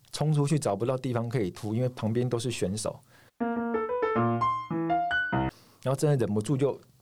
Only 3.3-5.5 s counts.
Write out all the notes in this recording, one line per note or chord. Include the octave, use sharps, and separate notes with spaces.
A#3
A#3
A4
B4
A4
A#2
C6
E3
F5
F#6
C2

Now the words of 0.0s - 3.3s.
冲出去找不到地方可以吐，因为旁边都是选手，